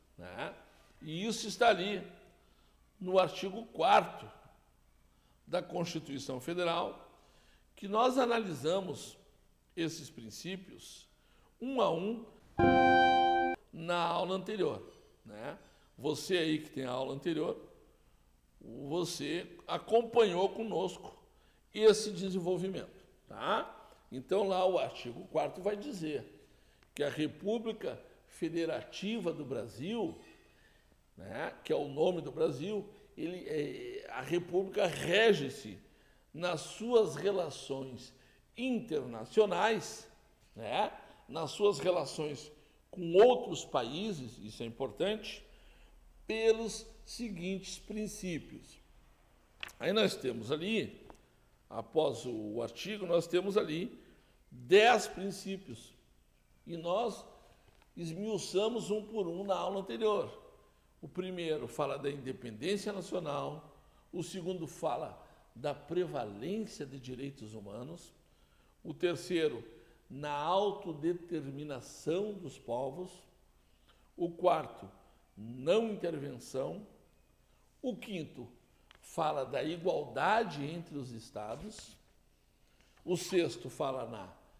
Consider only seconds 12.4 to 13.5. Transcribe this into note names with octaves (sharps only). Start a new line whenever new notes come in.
C4 F4 G5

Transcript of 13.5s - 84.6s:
na aula anterior. Né? Você aí que tem a aula anterior, você acompanhou conosco esse desenvolvimento, tá? Então lá o artigo 4 vai dizer que a República Federativa do Brasil, né, que é o nome do Brasil, ele, é, a República rege-se nas suas relações internacionais, né, nas suas relações com outros países, isso é importante, pelos seguintes princípios. Aí nós temos ali, após o artigo, nós temos ali dez princípios. E nós esmiuçamos um por um na aula anterior. O primeiro fala da independência nacional, o segundo fala da prevalência de direitos humanos, o terceiro, na autodeterminação dos povos, o quarto, não intervenção, o quinto, fala da igualdade entre os estados, o sexto fala na